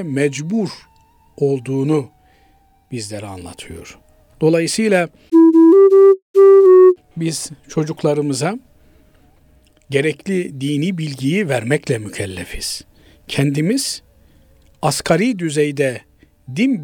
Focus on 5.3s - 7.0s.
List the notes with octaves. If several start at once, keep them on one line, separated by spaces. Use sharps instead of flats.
E4
E4
G4
G4
G4
G4
F#4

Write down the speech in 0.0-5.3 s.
mecbur olduğunu bizlere anlatıyor. Dolayısıyla